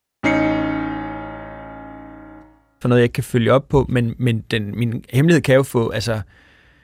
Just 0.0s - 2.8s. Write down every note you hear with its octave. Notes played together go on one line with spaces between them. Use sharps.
A1 C#4 D#4 C7 C#7